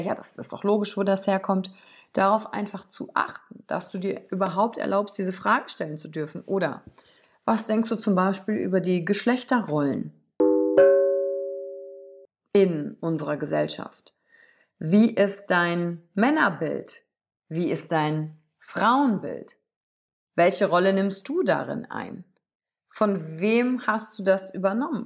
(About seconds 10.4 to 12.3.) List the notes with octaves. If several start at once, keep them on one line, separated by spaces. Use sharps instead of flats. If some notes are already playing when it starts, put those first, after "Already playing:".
Already playing: D#4 G4 B4
G4 C#5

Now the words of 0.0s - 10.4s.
Ja, das ist doch logisch, wo das herkommt. Darauf einfach zu achten, dass du dir überhaupt erlaubst, diese Frage stellen zu dürfen. Oder was denkst du zum Beispiel über die Geschlechterrollen